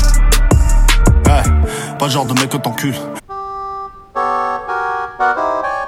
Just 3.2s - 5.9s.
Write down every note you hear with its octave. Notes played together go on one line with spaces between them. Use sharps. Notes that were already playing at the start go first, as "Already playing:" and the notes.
G4
B3 G4 A4 C#5
F#4 G4 A#4 G#5
B3 F#4 A#4 D5 F#5
D#4 E4 G4 C5
C#5 D5 G5 G#5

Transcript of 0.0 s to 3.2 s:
Eh, pas genre de mec que t'encules,